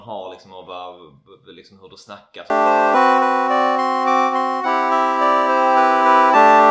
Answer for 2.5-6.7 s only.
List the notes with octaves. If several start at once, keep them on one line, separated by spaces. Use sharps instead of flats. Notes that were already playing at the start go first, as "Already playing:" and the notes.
Already playing: A3 D4 G4
C5
C4 F#4 B4
B4
D5
C6
D6
C6
C4 E4 G4 F#5
E5
D5
C5
B4
B4
A3 D4 G4 A5